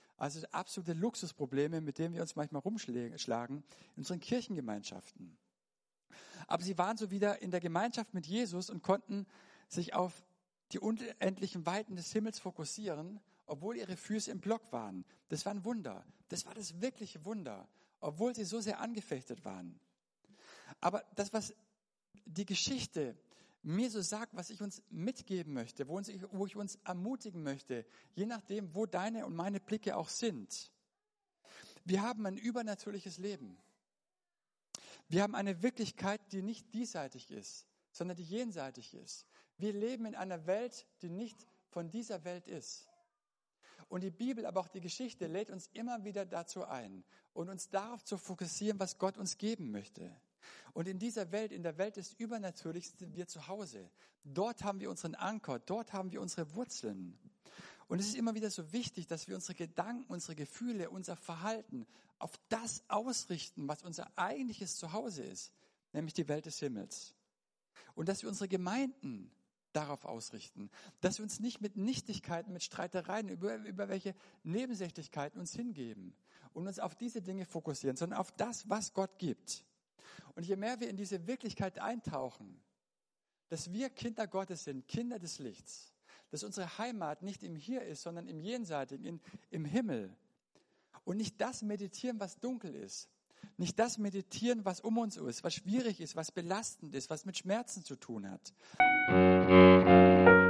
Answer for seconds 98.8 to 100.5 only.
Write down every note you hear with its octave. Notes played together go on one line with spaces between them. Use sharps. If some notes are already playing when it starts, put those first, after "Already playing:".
Already playing: F#5
F#2
F#2
F#2 F5
A#4